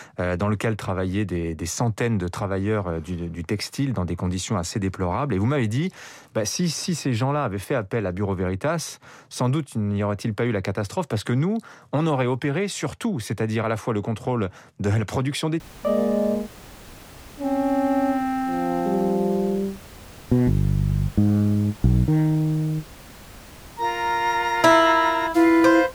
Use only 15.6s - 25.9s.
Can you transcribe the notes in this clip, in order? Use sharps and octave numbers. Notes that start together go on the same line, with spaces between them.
G#3 A#3 D5 D#5
C4 C#4
F3
G3
B2
G1
G#2
B1
D#3
F4 A#4 A#5
E4
E4 F4 B4 F5
C5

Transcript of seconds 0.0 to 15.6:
euh, dans lequel travaillaient des, centaines de travailleurs euh, du, textile dans des conditions assez déplorables. Et vous m'avez dit, bah, si, si ces gens-là avaient fait appel à Bureau Veritas, sans doute n'y aurait-il pas eu la catastrophe, parce que nous, on aurait opéré sur tout, c'est-à-dire à la fois le contrôle de la production des